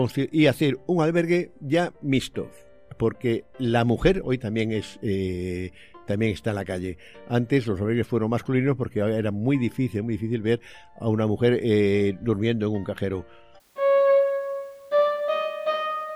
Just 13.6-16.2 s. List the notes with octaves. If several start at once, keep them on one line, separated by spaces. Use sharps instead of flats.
C#5
D5
D#5
D#5